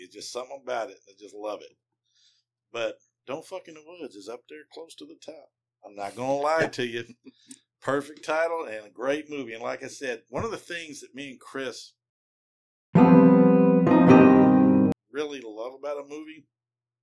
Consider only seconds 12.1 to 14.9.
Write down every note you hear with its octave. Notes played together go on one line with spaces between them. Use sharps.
F3 G3 B3 C4
F3 C4 D#4
G2 B2 D#3 C4 G4 D#5